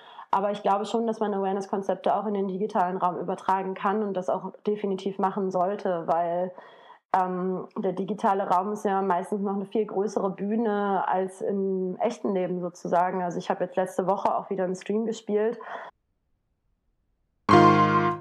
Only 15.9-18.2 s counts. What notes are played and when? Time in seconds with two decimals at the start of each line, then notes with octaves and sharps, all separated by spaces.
17.49 G#2 D#3 F4 C6 C#6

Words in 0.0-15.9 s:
Aber ich glaube schon, dass man Awareness-Konzepte auch in den digitalen Raum übertragen kann und das auch definitiv machen sollte, weil ähm, der digitale Raum ist ja meistens noch eine viel größere Bühne als im echten Leben sozusagen. Also ich habe jetzt letzte Woche auch wieder einen Stream gespielt